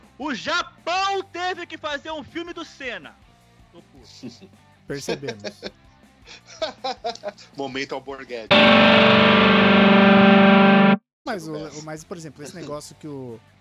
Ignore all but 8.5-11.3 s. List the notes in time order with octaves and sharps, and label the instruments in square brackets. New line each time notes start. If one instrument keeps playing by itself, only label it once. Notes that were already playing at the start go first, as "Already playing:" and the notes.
[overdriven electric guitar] G3 A3